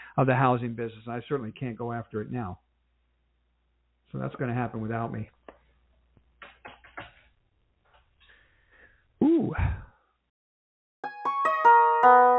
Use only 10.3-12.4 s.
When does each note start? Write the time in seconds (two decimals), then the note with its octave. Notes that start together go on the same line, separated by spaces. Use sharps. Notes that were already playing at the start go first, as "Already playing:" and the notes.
11.04 G#5
11.25 C#6
11.45 D#5
11.65 A#4
12.03 B3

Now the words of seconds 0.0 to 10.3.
of the housing business, and I certainly can't go after it now. So that's going to happen without me. Ooh.